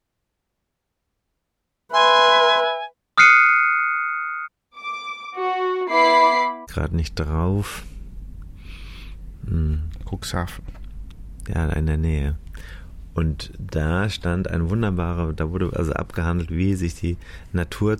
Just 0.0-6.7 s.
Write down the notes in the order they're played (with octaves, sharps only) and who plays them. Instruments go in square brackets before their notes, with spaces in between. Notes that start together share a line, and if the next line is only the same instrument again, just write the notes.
[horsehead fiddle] B4 [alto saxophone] E5 [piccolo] G#5 [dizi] C6
[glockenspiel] D#6 F6 F#6 C7 C#7 D#7
[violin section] D6
F#4
B3 E4 B5 D6 C7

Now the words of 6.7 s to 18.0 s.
gerade nicht drauf. Hm. Cuxhaven. Ja, in der Nähe. Und da stand ein wunderbarer, da wurde also abgehandelt, wie sich die Natur